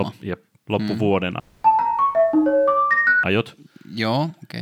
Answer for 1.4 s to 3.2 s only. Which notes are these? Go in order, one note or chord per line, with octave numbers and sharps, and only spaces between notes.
A5
A#5
C#6
E5
D#4
C#5
D6
A#6
F#6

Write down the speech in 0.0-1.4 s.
lop, ja loppuvuoden mm.